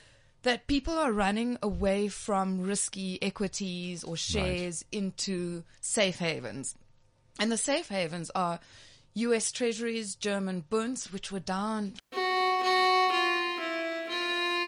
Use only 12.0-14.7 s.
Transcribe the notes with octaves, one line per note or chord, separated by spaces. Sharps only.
F#4
F#4
F4
E4
F4